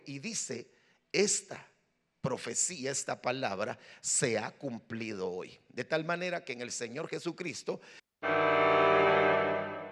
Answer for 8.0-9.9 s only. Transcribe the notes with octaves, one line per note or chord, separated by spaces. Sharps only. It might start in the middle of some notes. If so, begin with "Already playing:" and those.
G2 D#3 E3 F#3 G3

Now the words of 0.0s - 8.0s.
y dice, esta profecía, esta palabra, se ha cumplido hoy. De tal manera que en el Señor Jesucristo